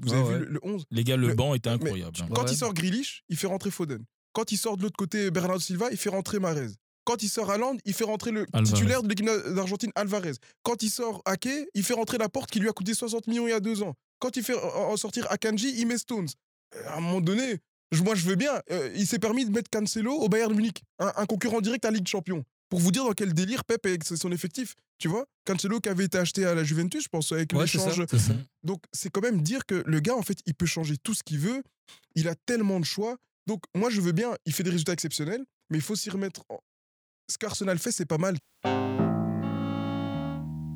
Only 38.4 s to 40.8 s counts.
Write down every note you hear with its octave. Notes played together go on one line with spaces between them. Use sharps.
G#2 C3 D5 F#5
A1 E3
C#4
D#2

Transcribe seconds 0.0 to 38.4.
Vous avez ouais. vu le, le 11 Les gars, le Le- banc était incroyable. hein. Quand Ouais. il sort Grealish, il fait rentrer Foden. Quand il sort de l'autre côté Bernardo Silva, il fait rentrer Marez. Quand il sort Haaland, il fait rentrer le Alvarez. titulaire de l'équipe d'Argentine, Alvarez. Quand il sort Ake, il fait rentrer la porte qui lui a coûté 60 millions il y a deux ans. Quand il fait en sortir Akanji, il met Stones. Euh, À un moment donné, moi je veux bien. euh, il s'est permis de mettre Cancelo au Bayern Munich, un, un concurrent direct à Ligue des Champions. Pour vous dire dans quel délire Pep avec son effectif. Tu vois Cancelo qui avait été acheté à la Juventus, je pense, avec Ouais, c'est ça, l'échange c'est ça. donc, c'est quand même dire que le gars, en fait, il peut changer tout ce qu'il veut. Il a tellement de choix. Donc, moi, je veux bien, il fait des résultats exceptionnels, mais il faut s'y remettre. en- Ce qu'Arsenal fait, c'est pas mal.